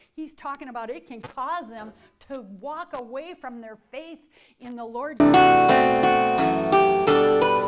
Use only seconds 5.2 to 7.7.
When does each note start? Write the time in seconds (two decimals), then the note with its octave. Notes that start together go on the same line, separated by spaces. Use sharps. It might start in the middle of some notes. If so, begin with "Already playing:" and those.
Already playing: C3 E3 A3 D4
5.34 F#4
5.68 B2 A3 C4
6.03 F#4
6.38 F#2 E3 A3
6.72 G4
7.07 B2 G3 D4 A4
7.41 B4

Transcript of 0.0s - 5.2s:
He's talking about it can cause them to walk away from their faith in the Lord